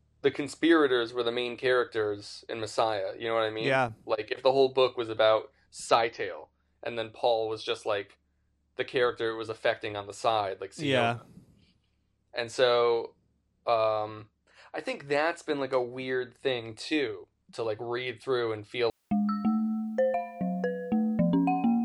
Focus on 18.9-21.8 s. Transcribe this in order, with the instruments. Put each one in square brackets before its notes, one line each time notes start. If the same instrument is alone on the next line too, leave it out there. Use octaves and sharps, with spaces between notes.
[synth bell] G#3
E6
A3
C5
F5
F#3
B4
A3
F3
C#4
F#5
A#3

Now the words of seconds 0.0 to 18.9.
the conspirators were the main characters in Messiah. You know what I mean? Yeah. Like if the whole book was about Scytale, and then Paul was just like the character it was affecting on the side, like Sion. Yeah. And so, um, I think that's been like a weird thing too to like read through and feel